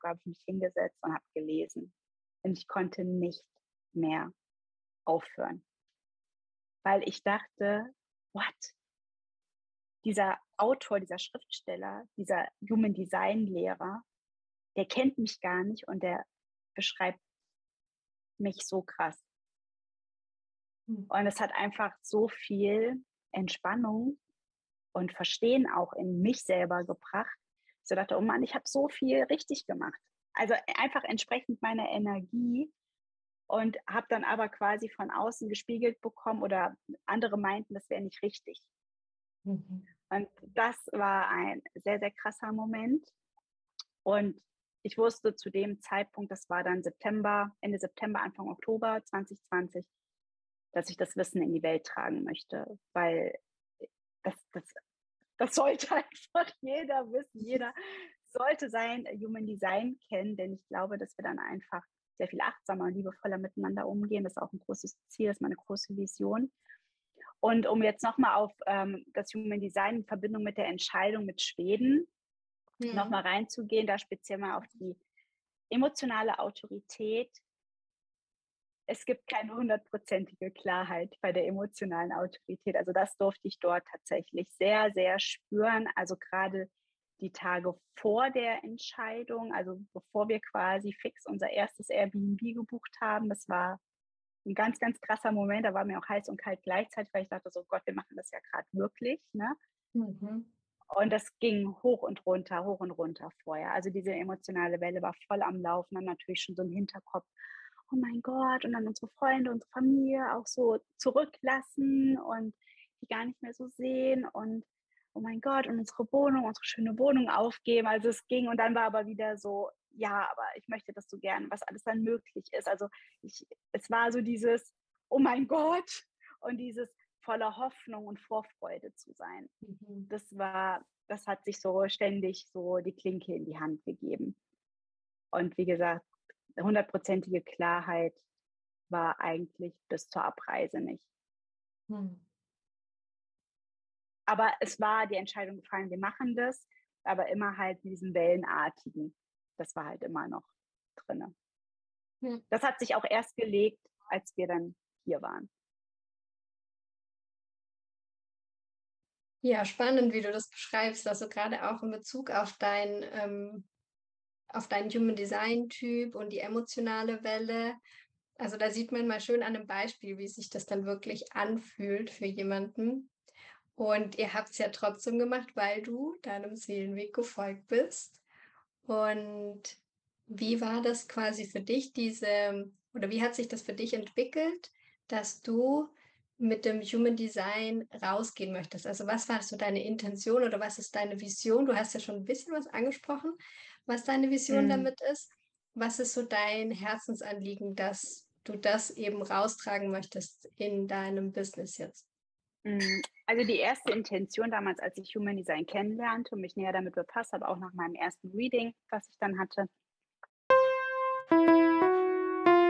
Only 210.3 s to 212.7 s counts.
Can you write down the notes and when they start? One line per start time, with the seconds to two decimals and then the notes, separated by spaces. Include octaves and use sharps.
210.50 C5
211.31 E4
211.48 E4
211.82 F#4
212.46 F4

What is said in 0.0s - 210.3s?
habe ich mich hingesetzt und habe gelesen. Und ich konnte nicht mehr aufhören. Weil ich dachte, what? Dieser Autor, dieser Schriftsteller, dieser Human Design Lehrer, der kennt mich gar nicht und der beschreibt mich so krass. Hm. Und es hat einfach so viel Entspannung und Verstehen auch in mich selber gebracht. So dachte, oh Mann, ich habe so viel richtig gemacht. Also einfach entsprechend meiner Energie und habe dann aber quasi von außen gespiegelt bekommen oder andere meinten, das wäre nicht richtig. Mhm. Und das war ein sehr, sehr krasser Moment. Und ich wusste zu dem Zeitpunkt, das war dann September, Ende September, Anfang Oktober 2020, dass ich das Wissen in die Welt tragen möchte, weil das, das, das sollte einfach jeder wissen. Jeder sollte sein Human Design kennen, denn ich glaube, dass wir dann einfach sehr viel achtsamer und liebevoller miteinander umgehen. Das ist auch ein großes Ziel, das ist meine große Vision. Und um jetzt nochmal auf ähm, das Human Design in Verbindung mit der Entscheidung mit Schweden mhm. nochmal reinzugehen, da speziell mal auf die emotionale Autorität. Es gibt keine hundertprozentige Klarheit bei der emotionalen Autorität. Also das durfte ich dort tatsächlich sehr, sehr spüren. Also gerade die Tage vor der Entscheidung, also bevor wir quasi fix unser erstes Airbnb gebucht haben, das war ein ganz, ganz krasser Moment. Da war mir auch heiß und kalt gleichzeitig, weil ich dachte, so Gott, wir machen das ja gerade wirklich. Ne? Mhm. Und das ging hoch und runter, hoch und runter vorher. Also diese emotionale Welle war voll am Laufen, dann natürlich schon so im Hinterkopf, oh mein Gott, und dann unsere Freunde, unsere Familie auch so zurücklassen und die gar nicht mehr so sehen und oh mein Gott, und unsere Wohnung, unsere schöne Wohnung aufgeben. Also es ging und dann war aber wieder so, ja, aber ich möchte das so gern, was alles dann möglich ist. Also ich, es war so dieses, oh mein Gott, und dieses, voller Hoffnung und Vorfreude zu sein. Mhm. Das war, das hat sich so ständig so die Klinke in die Hand gegeben. Und wie gesagt, hundertprozentige Klarheit war eigentlich bis zur Abreise nicht. Mhm. Aber es war die Entscheidung gefallen, wir machen das, aber immer halt diesen Wellenartigen. Das war halt immer noch drin. Mhm. Das hat sich auch erst gelegt, als wir dann hier waren. Ja, spannend, wie du das beschreibst. Also gerade auch in Bezug auf dein, ähm, auf deinen Human Design Typ und die emotionale Welle. Also da sieht man mal schön an einem Beispiel, wie sich das dann wirklich anfühlt für jemanden. Und ihr habt es ja trotzdem gemacht, weil du deinem Seelenweg gefolgt bist. Und wie war das quasi für dich, diese, oder wie hat sich das für dich entwickelt, dass du mit dem Human Design rausgehen möchtest. Also was war so deine Intention oder was ist deine Vision? Du hast ja schon ein bisschen was angesprochen, was deine Vision mhm. damit ist. Was ist so dein Herzensanliegen, dass du das eben raustragen möchtest in deinem Business jetzt? Mhm. Also die erste Intention damals, als ich Human Design kennenlernte und mich näher damit befasst habe, auch nach meinem ersten Reading, was ich dann hatte,